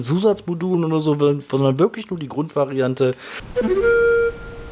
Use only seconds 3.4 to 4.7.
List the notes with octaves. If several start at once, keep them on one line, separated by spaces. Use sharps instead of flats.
B4
A3
F#4
G4
A#4